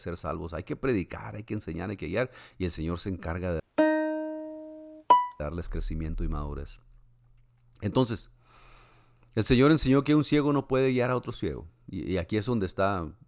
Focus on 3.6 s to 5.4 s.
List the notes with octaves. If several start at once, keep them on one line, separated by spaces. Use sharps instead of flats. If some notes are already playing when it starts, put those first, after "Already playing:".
D#4
B5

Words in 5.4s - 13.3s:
darles crecimiento y madurez. Entonces, el Señor enseñó que un ciego no puede guiar a otro ciego. Y, y aquí es donde está,